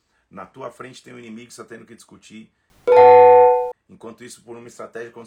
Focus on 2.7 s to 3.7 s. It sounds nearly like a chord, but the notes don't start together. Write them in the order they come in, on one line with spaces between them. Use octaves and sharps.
B4 A5 F#5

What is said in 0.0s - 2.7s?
Na tua frente tem um inimigo que você está tendo que discutir.